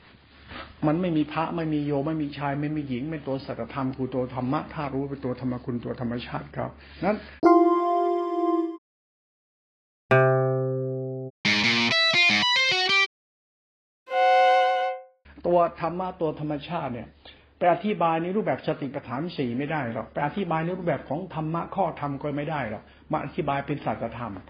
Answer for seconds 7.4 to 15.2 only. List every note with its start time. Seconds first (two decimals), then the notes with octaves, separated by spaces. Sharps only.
7.43 E4 F4 G4 F5 C6
10.11 C3
11.45 G#2
11.64 A#2
11.92 E5
12.14 F4
12.30 G#2
12.42 B5
12.56 C5
12.71 F#4
12.89 G4
14.09 C5 F#5